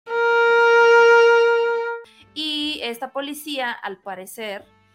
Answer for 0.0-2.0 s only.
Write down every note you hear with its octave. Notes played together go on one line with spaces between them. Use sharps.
A#4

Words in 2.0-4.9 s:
Y esta policía, al parecer,